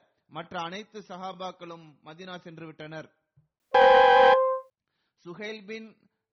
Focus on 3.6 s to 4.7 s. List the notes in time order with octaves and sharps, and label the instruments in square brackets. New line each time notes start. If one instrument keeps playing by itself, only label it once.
[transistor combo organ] B4 G5 G#5 [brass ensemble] C5